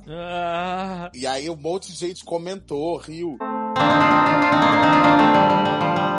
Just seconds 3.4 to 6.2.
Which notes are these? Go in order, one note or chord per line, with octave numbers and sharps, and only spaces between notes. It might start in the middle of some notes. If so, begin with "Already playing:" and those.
Already playing: A3 C4
A#3 C4 D4
C4 D#4
D4 F4
C4 D#4
D4 F4
D4 F4
C4 D#4
A#3 D4
A#3 D4
C4 D#4
D4 F4
A#3 D4
A3 C4
G3
G3
G3
F3
G3